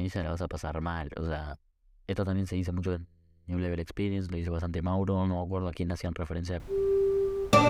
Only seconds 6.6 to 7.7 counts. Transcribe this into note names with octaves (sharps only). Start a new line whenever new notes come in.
G4
D4